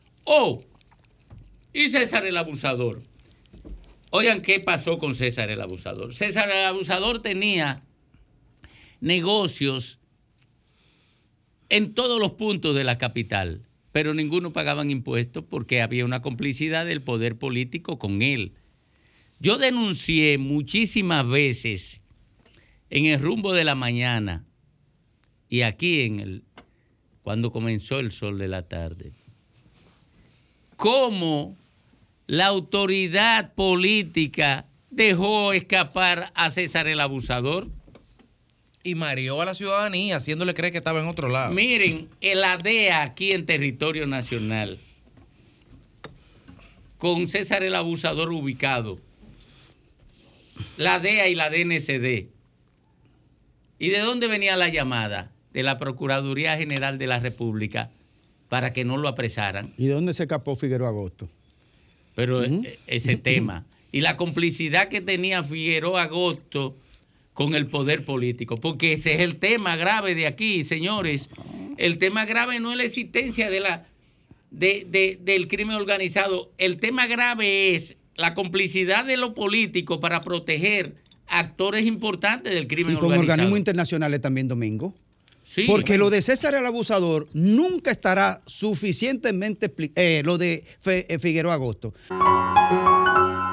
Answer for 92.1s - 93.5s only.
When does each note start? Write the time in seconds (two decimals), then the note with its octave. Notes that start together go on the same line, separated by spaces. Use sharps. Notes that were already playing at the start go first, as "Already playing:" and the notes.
Already playing: F#2 F#3
92.21 C#6
92.26 F#2 B5
92.56 G#5
92.71 F#3
92.86 C#6
93.06 F#6
93.15 F#2 E6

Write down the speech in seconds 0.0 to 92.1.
Oh, y César el abusador. Oigan, ¿qué pasó con César el abusador? César el abusador tenía negocios en todos los puntos de la capital, pero ninguno pagaban impuestos porque había una complicidad del poder político con él. Yo denuncié muchísimas veces en el rumbo de la mañana y aquí en el cuando comenzó el sol de la tarde cómo la autoridad política dejó escapar a César el abusador. Y mareó a la ciudadanía, haciéndole creer que estaba en otro lado. Miren, el ADEA aquí en territorio nacional, con César el abusador ubicado, la DEA y la DNCD. ¿Y de dónde venía la llamada? De la Procuraduría General de la República para que no lo apresaran. ¿Y de dónde se escapó Figueroa Agosto? Pero eh, ese tema. Y la complicidad que tenía Figueroa Agosto con el poder político. Porque ese es el tema grave de aquí, señores. El tema grave no es la existencia de la, de- de- del crimen organizado. El tema grave es la complicidad de los políticos para proteger actores importantes del crimen Y con organizado. organismos internacionales también, Domingo. Sí. Porque lo de César el abusador nunca estará suficientemente eh, lo de eh, Figueroa Agosto